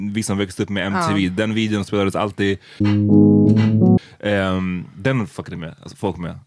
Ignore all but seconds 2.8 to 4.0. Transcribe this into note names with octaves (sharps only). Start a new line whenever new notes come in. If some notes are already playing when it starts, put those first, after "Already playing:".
Already playing: G#2
D#3 G#3 B3
A2
F#3 B3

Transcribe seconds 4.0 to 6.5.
ehm, den fuckade med, alltså folk med.